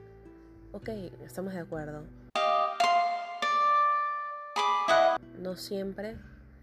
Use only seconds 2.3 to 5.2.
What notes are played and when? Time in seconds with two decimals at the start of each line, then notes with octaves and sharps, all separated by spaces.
2.35 G4 D#5 F5
2.80 F5 C6
3.42 D5
4.56 G#4 B5 D6
4.88 E4 D#5 F#5